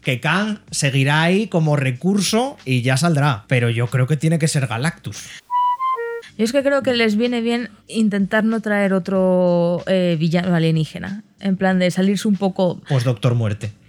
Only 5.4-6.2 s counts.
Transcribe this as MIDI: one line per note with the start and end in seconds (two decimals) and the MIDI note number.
5.50 5.73 83
5.78 5.94 84
5.96 6.17 70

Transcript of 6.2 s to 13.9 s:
Yo es que creo que les viene bien intentar no traer otro eh, villano alienígena. En plan de salirse un poco. Pues Doctor Muerte.